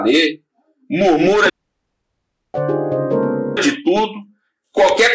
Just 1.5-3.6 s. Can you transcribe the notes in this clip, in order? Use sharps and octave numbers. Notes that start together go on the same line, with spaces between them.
D3 C5 D5 F#5
D#4 F4 G4 G#4
C#3 C5 D#5
G#3 A#3 A4 A#4 C5 C#5
B3